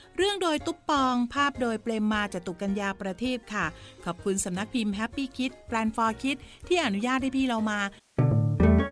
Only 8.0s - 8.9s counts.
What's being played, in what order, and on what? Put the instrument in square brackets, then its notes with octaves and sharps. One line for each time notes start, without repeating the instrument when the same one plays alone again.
[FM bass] B2 [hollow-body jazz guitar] D3
[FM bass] A2
[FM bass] E2 [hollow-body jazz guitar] G3 A3
[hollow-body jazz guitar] C#4 C#5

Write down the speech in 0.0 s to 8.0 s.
เรื่องโดยตุ๊ปปองภาพโดยเปรมมาจตุกัญญาประทีปค่ะ ขอบคุณสำนักพิมพ์ Happy Kid แปลน for Kids ที่อนุญาตให้พี่เรามา